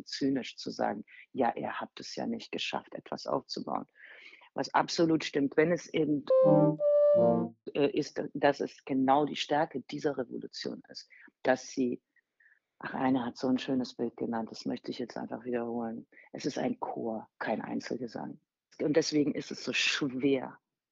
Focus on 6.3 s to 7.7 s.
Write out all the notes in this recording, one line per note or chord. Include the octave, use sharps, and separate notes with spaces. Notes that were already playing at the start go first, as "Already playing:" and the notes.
Already playing: C5
D#3 G3 D4
D5
A2 F3 A#3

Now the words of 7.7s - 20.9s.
äh, ist, dass es genau die Stärke dieser Revolution ist, dass sie Ach, einer hat so ein schönes Bild genannt, das möchte ich jetzt einfach wiederholen. Es ist ein Chor, kein Einzelgesang. Und deswegen ist es so schwer,